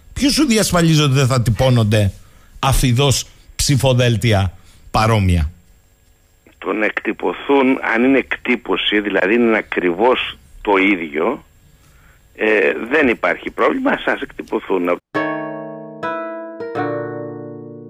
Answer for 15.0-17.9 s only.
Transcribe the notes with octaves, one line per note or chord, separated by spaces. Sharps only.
D#3 A3 C#5
E4 B4
A#4
A#2 D3 F#4